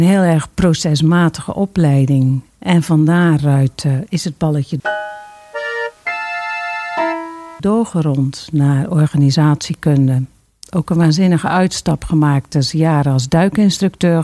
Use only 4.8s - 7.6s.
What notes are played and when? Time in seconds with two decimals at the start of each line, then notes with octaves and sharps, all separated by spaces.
4.85 D#5 G#5 F#6
5.55 A#4 D5 A#5
6.07 F5 A5 E6 C7
6.97 E4 E5 A#5